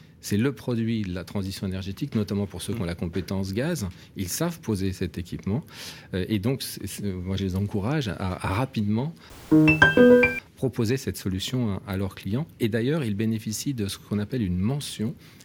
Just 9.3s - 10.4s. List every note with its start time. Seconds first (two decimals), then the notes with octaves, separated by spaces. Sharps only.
9.51 D#3
9.68 E7
9.82 G6
9.97 B3
10.10 B4
10.23 D7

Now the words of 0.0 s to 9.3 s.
C'est le produit de la transition énergétique, notamment pour ceux qui ont la compétence gaz. Ils savent poser cet équipement. Euh, Et donc, moi, je les encourage à, à rapidement